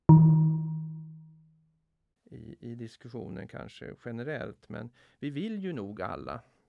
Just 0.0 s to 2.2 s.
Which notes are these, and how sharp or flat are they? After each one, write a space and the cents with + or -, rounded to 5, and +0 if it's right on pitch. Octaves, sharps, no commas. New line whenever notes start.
D#3 +30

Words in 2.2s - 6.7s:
i, i diskussionen kanske generellt men vi vill ju nog alla